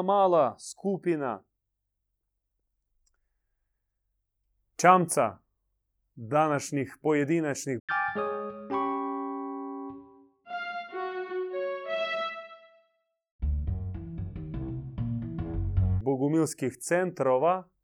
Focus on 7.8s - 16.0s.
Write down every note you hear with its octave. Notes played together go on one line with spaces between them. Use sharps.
G5 G#5 D6 F6 G6 A6
G#3 G#4 C#5 D#6
C#4 G4 G5 B5 C#6
F5
F#4
C#5
E5
D2
F#2
E3
F#2
D#2
C2
B2
A#2
E3
E2
F#1
F#2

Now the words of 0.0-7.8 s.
mala skupina čamca današnjih pojedinačnih